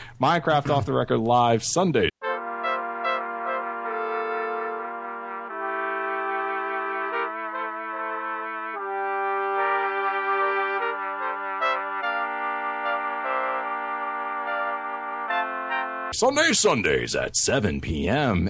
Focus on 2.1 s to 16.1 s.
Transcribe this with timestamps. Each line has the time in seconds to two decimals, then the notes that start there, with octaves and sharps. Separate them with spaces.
2.23 G3 A#3 F4 A4 C5
2.63 C5 E5
3.04 C5 E5
3.45 C5 E5
3.86 A4
5.49 A3 E4 G4
7.12 G4 A#4
7.52 A4 C5
7.94 A4 C5
8.76 G3 D4 G4
9.56 A#4 D5
10.39 A#4 D5
10.79 G4 A#4
11.20 A4 C5
11.61 C5 E5
12.01 A#3 D4 G4 D5 F5
12.83 D5 F5
13.24 C5 E5
14.46 D5 F5
15.28 A3 C4 F4 F5 A5
15.69 G5 A#5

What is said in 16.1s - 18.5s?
Sunday, Sundays at 7 p.m.